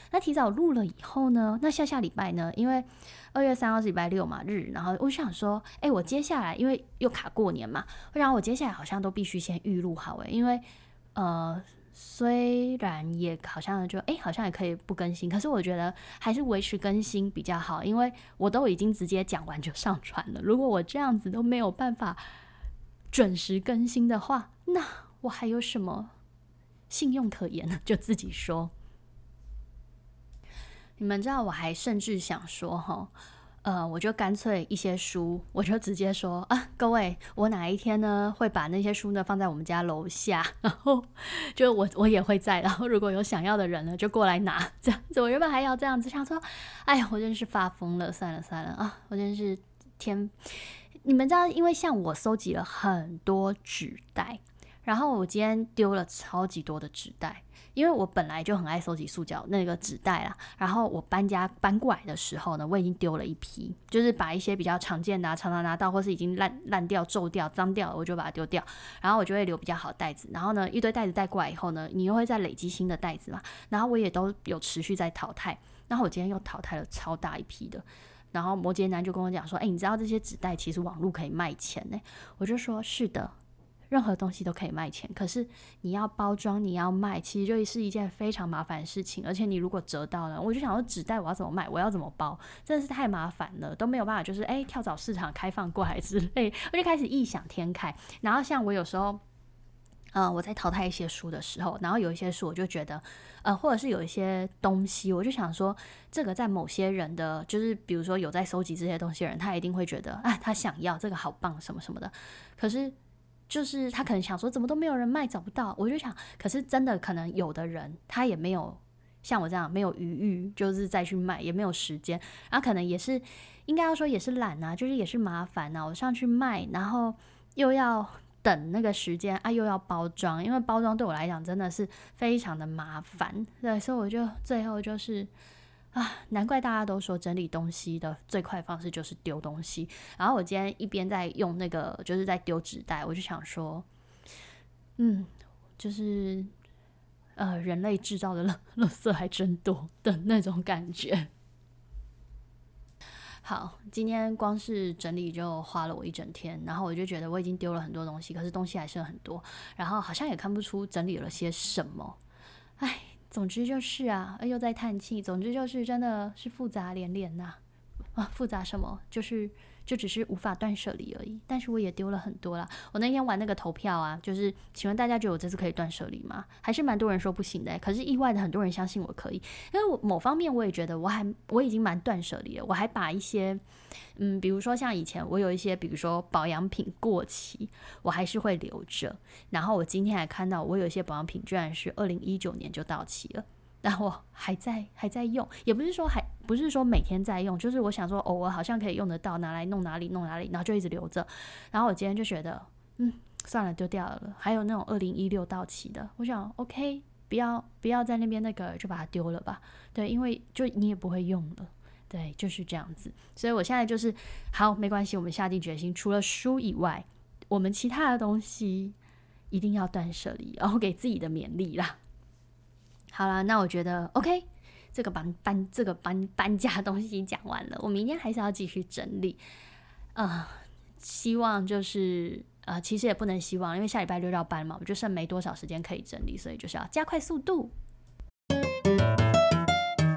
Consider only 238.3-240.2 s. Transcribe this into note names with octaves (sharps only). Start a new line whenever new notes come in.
C#4
C5
G3
A2
A2
E5
E3
F5
D#3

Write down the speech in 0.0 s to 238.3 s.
那提早录了以后呢，那下下礼拜呢，因为二月三号是礼拜六嘛日，然后我想说，哎，我接下来因为又卡过年嘛，然后我接下来好像都必须先预录好哎，因为呃。虽然也好像就哎，好像也可以不更新，可是我觉得还是维持更新比较好，因为我都已经直接讲完就上传了。如果我这样子都没有办法准时更新的话，那我还有什么信用可言呢？就自己说。你们知道，我还甚至想说哈。呃，我就干脆一些书，我就直接说啊，各位，我哪一天呢会把那些书呢放在我们家楼下， 然后就我我也会在，然后如果有想要的人呢，就过来拿，这样子。我原本还要这样子想说，哎呀，我真是发疯了，算了算了啊，我真是天，你们知道，因为像我收集了很多纸袋，然后我今天丢了超级多的纸袋。因为我本来就很爱收集塑胶那个纸袋啦，然后我搬家搬过来的时候呢，我已经丢了一批，就是把一些比较常见的、常常拿到或是已经烂烂掉、皱掉、脏掉，我就把它丢掉，然后我就会留比较好袋子。然后呢，一堆袋子带过来以后呢，你又会再累积新的袋子嘛，然后我也都有持续在淘汰。然后我今天又淘汰了超大一批的，然后摩羯男就跟我讲说：“哎，你知道这些纸袋其实网络可以卖钱呢？”我就说：“是的。”任何东西都可以卖钱，可是你要包装，你要卖，其实就是一件非常麻烦的事情。而且你如果折到了，我就想说纸袋我要怎么卖，我要怎么包，真的是太麻烦了，都没有办法，就是诶跳蚤市场开放过来之类， 我就开始异想天开。然后像我有时候，呃，我在淘汰一些书的时候，然后有一些书我就觉得，呃，或者是有一些东西，我就想说，这个在某些人的，就是比如说有在收集这些东西的人，他一定会觉得，哎，他想要这个好棒什么什么的，可是。就是他可能想说，怎么都没有人卖，找不到。我就想，可是真的可能有的人他也没有像我这样没有余裕，就是再去卖，也没有时间。然后可能也是应该要说也是懒啊，就是也是麻烦啊。我上去卖，然后又要等那个时间啊，又要包装，因为包装对我来讲真的是非常的麻烦。对，所以我就最后就是。啊，难怪大家都说整理东西的最快方式就是丢东西。然后我今天一边在用那个，就是在丢纸袋，我就想说，嗯，就是呃，人类制造的垃垃圾还真多的那种感觉。好，今天光是整理就花了我一整天，然后我就觉得我已经丢了很多东西，可是东西还是很多，然后好像也看不出整理了些什么，唉。总之就是啊，又在叹气。总之就是真的是复杂连连呐。啊，复杂什么？就是就只是无法断舍离而已。但是我也丢了很多啦。我那天玩那个投票啊，就是请问大家觉得我这次可以断舍离吗？还是蛮多人说不行的。可是意外的很多人相信我可以，因为我某方面我也觉得我还我已经蛮断舍离了。我还把一些嗯，比如说像以前我有一些，比如说保养品过期，我还是会留着。然后我今天还看到我有一些保养品居然是二零一九年就到期了。然后还在还在用，也不是说还 不是说每天在用，就是我想说偶尔好像可以用得到，拿来弄哪里弄哪里，然后就一直留着。然后我今天就觉得，嗯，算了，丢掉了。还有那种二零一六到期的，我想 OK，不要不要在那边那个，就把它丢了吧。对，因为就你也不会用了，对，就是这样子。所以我现在就是好，没关系，我们下定决心，除了书以外，我们其他的东西一定要断舍离，然后给自己的勉励啦。好了，那我觉得 OK，这个搬搬这个搬搬家东西已经讲完了，我明天还是要继续整理。啊，希望就是呃，其实也不能希望，因为下礼拜六要搬嘛，我就剩没多少时间可以整理，所以就是要加快速度。